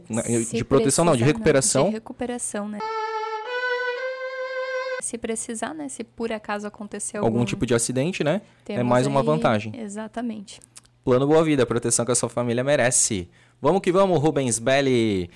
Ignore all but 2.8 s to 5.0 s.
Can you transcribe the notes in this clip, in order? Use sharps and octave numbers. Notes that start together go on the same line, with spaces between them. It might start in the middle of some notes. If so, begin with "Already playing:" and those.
Already playing: A4
B4
C5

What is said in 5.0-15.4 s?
Se precisar, né? Se por acaso acontecer algum, Algum tipo de acidente, né? É mais uma aí- vantagem. Exatamente. Plano Boa Vida, proteção que a sua família merece. Vamos que vamos, Rubens Belli.